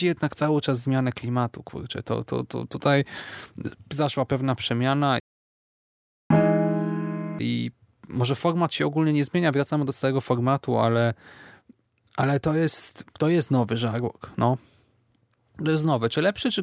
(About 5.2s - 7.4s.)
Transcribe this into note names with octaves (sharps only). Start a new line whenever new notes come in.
E3 G#3 D#4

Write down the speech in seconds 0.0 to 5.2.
jednak cały czas zmianę klimatu, kurczę. To, to, to tutaj zaszła pewna przemiana